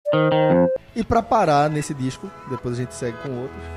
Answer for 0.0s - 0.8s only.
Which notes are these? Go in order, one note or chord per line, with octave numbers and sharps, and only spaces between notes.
D5
D#3 C5
D#3
F2